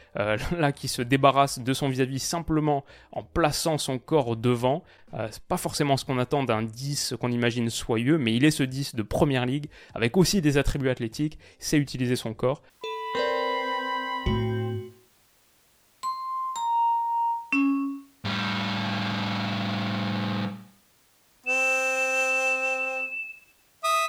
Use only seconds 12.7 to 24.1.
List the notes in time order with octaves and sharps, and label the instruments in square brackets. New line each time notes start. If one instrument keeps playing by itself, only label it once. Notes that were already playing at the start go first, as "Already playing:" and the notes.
[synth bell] A4 [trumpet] B5
[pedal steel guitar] C4 [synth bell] A#4 B4 D5
[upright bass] A2 [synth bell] F#4
[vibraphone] C6
A#5
C#4
[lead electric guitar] A2 G3
[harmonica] C4 [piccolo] E7
[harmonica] E5 D#6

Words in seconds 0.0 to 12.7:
euh, là qui se débarrasse de son vis-à-vis simplement en plaçant son corps devant. Euh, c'est pas forcément ce qu'on attend d'un 10 qu'on imagine soyeux, mais il est ce 10 de première ligue, avec aussi des attributs athlétiques, c'est utiliser son corps.